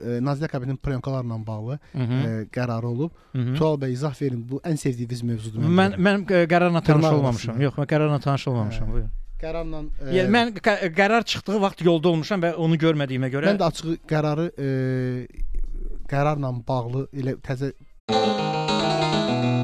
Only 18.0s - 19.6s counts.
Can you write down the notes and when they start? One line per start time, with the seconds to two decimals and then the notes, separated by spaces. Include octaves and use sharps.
18.09 A2 C4 D4
18.23 G#3
18.38 D#3
18.53 D#3
18.68 G#3 C#4 D#4
18.79 D4 E4
18.83 D#3
18.90 E4 F#4
18.98 D#3 D#4 F4
19.12 G#3 D4 E4
19.28 B2
19.42 B2